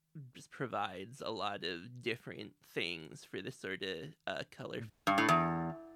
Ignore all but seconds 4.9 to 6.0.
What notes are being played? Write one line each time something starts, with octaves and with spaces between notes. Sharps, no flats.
G2
A2
E2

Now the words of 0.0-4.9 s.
just provides a lot of different things for the sort of uh, color Mhm.